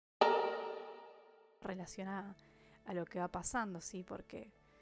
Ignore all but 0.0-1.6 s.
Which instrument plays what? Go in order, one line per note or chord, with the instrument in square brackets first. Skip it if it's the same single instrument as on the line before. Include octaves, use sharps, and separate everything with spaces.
[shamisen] A4 A#4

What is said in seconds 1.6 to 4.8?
relacionar a lo que va pasando, ¿sí? Porque